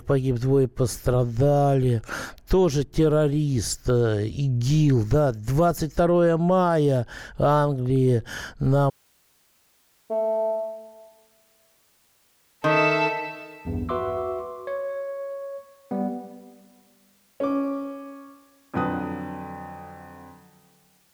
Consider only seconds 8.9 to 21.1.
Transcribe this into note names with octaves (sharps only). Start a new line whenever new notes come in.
A3
D#3 A4 E5
A#1 E2 G2
F#4 B4 E5 C6 D6 E6
C#5
G3 B3
C#4 D6
F2 D3 F#3 B4 D#6